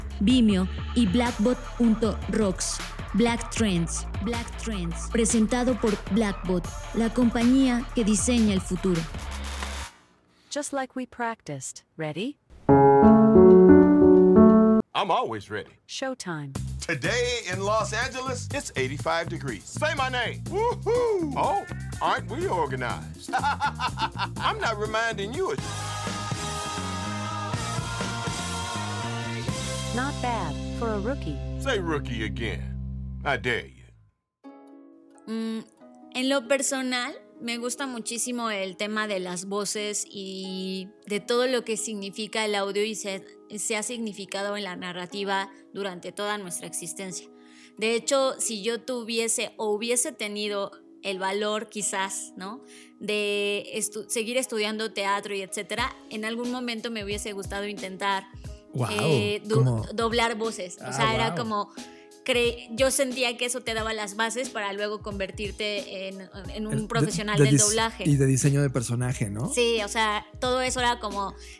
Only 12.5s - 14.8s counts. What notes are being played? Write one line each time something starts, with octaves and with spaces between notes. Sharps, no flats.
C#3
A3
F#3
D4
F#3
A3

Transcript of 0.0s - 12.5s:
Vimeo y blackbot.rocks. Black Trends. Black Trends. Presentado por Blackbot, la compañía que diseña el futuro. Just like we practiced. Ready?